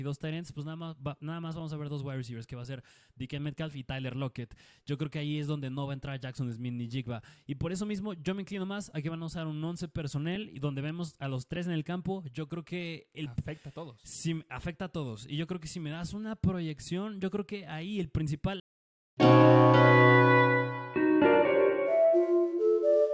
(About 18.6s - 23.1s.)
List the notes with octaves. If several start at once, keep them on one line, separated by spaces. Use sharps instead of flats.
B2 C4 C#4 D#4 F#4 C#5
C#4 B4
D#4 F#4
D4 F4 F#4 A#4 D5
G4 C5 C#5
E5
F4
A4
D5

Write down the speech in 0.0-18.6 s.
dos tight ends, pues nada más, va- nada más vamos a ver dos wide receivers, que va a ser DK Metcalf y Tyler Lockett. Yo creo que ahí es donde no va a entrar Jackson Smith ni Jigba. Y por eso mismo yo me inclino más a que van a usar un 11 personnel y donde vemos a los tres en el campo, yo creo que el Afecta a todos. Sí, afecta a todos. Y yo creo que si me das una proyección, yo creo que ahí el principal,